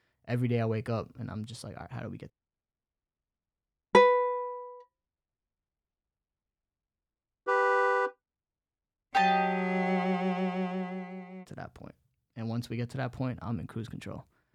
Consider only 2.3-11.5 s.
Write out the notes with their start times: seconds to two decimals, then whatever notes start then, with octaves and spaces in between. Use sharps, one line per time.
3.95 B4
7.47 G4 B4
9.15 F#3 G4 D#5 A5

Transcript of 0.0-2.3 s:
every day I wake up and I'm just like, all right, how do we get